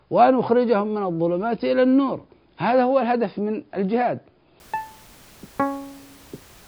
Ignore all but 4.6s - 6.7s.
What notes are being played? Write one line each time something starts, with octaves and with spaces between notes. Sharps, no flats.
A5
C#4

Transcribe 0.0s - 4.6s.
وأن أخرجهم من الظلمات إلى النور. هذا هو الهدف من الجهاد.